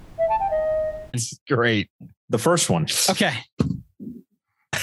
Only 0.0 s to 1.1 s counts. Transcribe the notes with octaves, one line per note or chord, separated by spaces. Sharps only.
E5
A5
G5
D#5